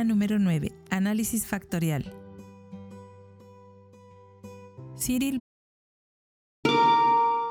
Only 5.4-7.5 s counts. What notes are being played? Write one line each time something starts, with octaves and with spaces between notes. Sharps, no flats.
A#4 D6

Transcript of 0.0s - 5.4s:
número 9. Análisis factorial. Cyril